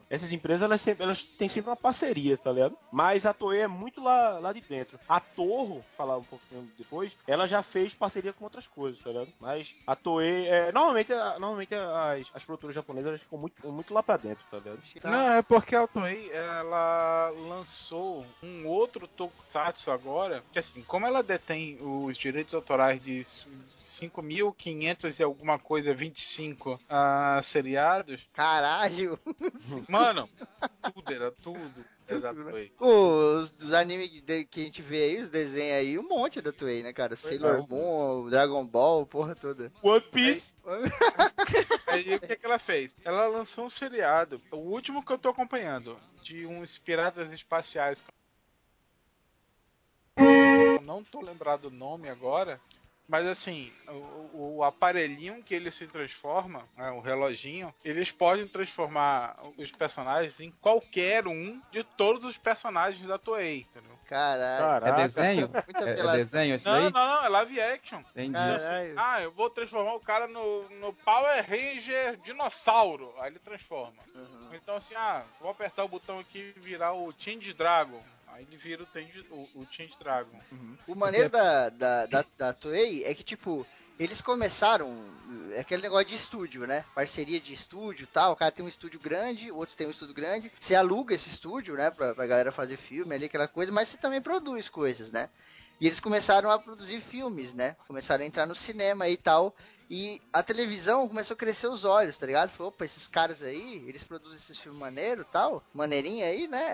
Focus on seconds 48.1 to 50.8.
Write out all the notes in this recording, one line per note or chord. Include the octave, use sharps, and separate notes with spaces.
C#4 A#4